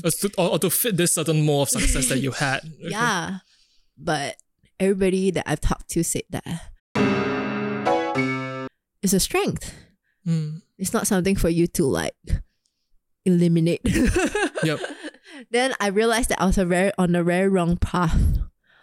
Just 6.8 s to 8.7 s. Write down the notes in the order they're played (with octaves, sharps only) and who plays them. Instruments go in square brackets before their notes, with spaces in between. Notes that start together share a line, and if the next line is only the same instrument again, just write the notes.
[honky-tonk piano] C2 G#2 C#3 G3
E4 B4 C#5 F#5 G#5
C3 C#7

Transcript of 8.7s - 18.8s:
it's a strength. Mm. It's not something for you to like eliminate. Yep. Then I realized that I was a very on a very wrong path.